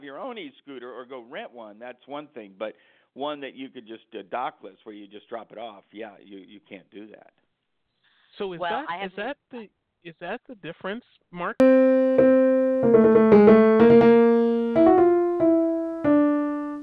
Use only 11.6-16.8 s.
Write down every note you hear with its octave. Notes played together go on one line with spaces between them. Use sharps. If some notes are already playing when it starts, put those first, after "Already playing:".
Already playing: C4
C4
A#3
A3
A3
A3
G#3
A3
A#3
A#3
A#3
E4
F#4
F4
E4
D4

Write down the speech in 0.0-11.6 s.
your own e-scooter or go rent one, that's one thing. But one that you could just uh, dockless, where you just drop it off, yeah, you you can't do that. So is Well, that I is that the is that the difference, Mark?